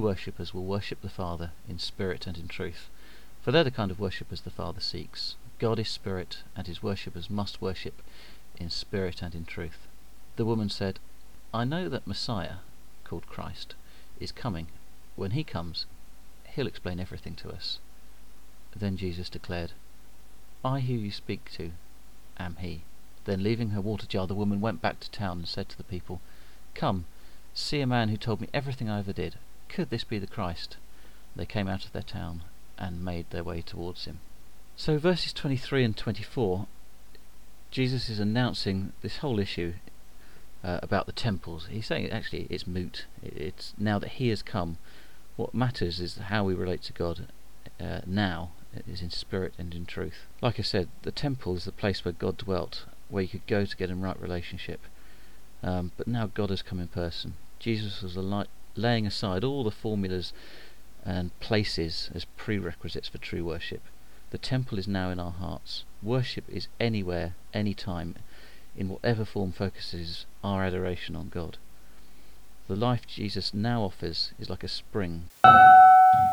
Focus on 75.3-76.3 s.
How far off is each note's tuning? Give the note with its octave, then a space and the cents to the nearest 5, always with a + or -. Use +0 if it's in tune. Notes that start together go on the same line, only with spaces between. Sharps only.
F#5 +20 E6 +0